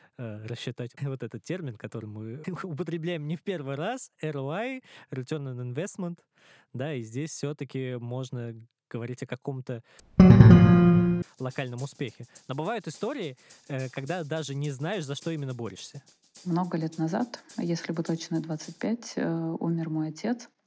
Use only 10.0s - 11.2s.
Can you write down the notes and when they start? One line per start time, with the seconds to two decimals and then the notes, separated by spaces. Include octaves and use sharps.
10.20 F#3
10.30 A#2
10.40 A2
10.50 F3